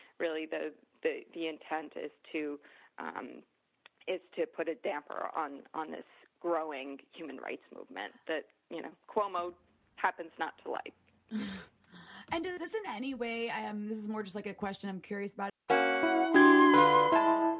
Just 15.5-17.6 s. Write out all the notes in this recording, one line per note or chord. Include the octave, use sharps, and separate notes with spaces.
A#3 C#4 F#4 F#5
E4
D4 F#4 G4 C6 G#6
D3 F4 B4 B5
G#3 E4 A5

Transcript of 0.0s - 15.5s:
really the the, the intent is to um, is to put a damper on on this growing human rights movement that you know Cuomo happens not to like. and does this in any way? Um, this is more just like a question I'm curious about.